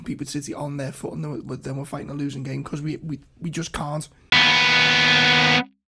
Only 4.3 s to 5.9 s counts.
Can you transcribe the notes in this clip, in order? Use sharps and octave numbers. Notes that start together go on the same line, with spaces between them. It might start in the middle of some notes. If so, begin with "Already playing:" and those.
D#2 B3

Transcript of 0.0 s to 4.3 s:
compete with City on their foot, and then we're, then we're fighting a losing game because we, we we just can't.